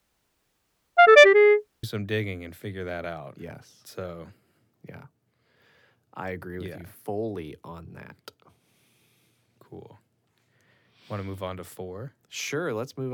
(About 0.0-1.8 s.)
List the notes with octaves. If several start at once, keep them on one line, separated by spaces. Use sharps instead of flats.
F5
A4
D5
G4
G#4